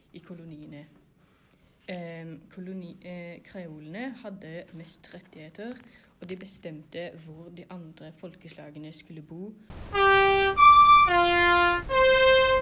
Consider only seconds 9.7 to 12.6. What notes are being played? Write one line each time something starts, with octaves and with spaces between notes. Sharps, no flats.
G4
D6
F4
C5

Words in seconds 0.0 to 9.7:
i koloniene. Eh, koloni, eh, kreolene hadde mest rettigheter, og de bestemte hvor de andre folkeslagene skulle bo,